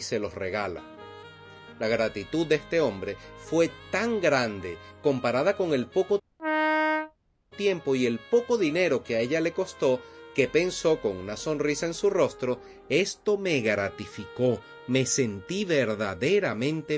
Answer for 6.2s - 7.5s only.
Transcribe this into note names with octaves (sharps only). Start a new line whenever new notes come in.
D#4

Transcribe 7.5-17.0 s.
tiempo y el poco dinero que a ella le costó que pensó con una sonrisa en su rostro, esto me gratificó, me sentí verdaderamente